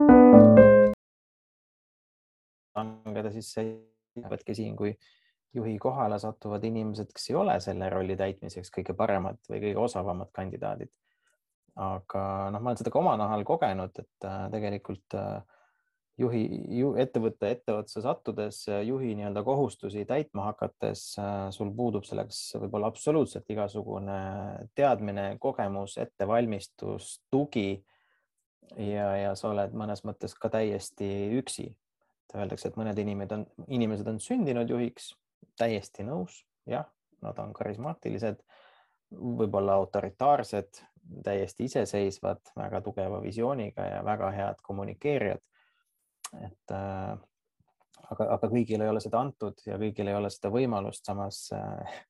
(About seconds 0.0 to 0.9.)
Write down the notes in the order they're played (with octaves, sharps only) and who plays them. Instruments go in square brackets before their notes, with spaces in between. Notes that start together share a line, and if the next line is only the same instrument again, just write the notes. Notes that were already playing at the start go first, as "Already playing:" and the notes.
Already playing: [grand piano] D4
B3 B4
A2 D5
G#3 C5